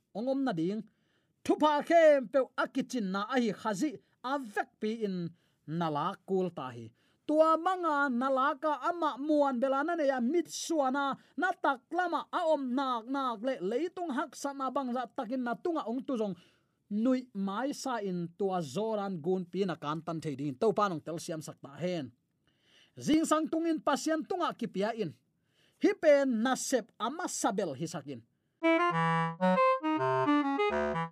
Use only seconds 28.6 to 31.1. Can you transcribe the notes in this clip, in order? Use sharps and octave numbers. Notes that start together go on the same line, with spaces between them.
E4
F4
E3
F#3
C5
D#4
C3
D4
C#4
G#4
D2
E3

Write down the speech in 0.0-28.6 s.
ongom na ding. Thupa khem pe akichin na ahi khazi avek pi in nala kul ta hi tua manga nalaka ama muan belana ne ya mit suana. Na taklama a om nak nak le leitung hak sana bangza takin na tunga ong tu jong nui mai sa in tua zoran gun pi na kan tan thei ding. To panong tel siam sakta hen. Jing sang tungin pasien tunga kipia in. Hi pen na sep ama sabel hi sakin